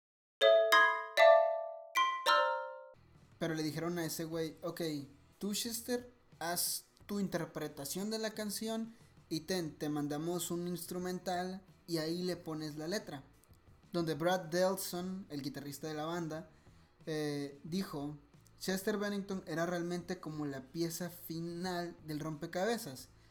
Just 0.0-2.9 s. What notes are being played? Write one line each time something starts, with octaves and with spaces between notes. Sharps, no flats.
A4 C#5 E5 D#6
B5 C6 D#6 G#6 A#6 C7
D5 E5 F5 A5 D6
C6 B6 D7
C5 D5 A#5 C6 E6 F6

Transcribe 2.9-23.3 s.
pero le dijeron a ese güey, ok, tú Chester, haz tu interpretación de la canción y ten, te mandamos un instrumental y ahí le pones la letra. Donde Brad Delson, el guitarrista de la banda, eh, dijo, Chester Bennington era realmente como la pieza final del rompecabezas.